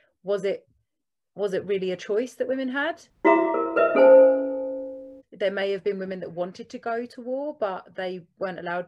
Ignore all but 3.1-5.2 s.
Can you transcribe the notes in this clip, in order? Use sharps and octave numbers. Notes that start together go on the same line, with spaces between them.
E4 F#4 E5 F5 A#5 D6
A#4
A#4 B4 D#5 E5
C#4 A4 C5 G#5 A5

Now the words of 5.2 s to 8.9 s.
There may have been women that wanted to go to war, but they weren't allowed